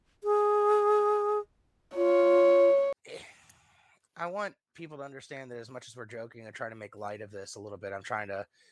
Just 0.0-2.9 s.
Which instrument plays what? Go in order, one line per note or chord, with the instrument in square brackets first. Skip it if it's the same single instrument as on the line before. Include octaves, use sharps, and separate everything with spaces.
[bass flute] G#4
[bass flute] F4 [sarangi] C#5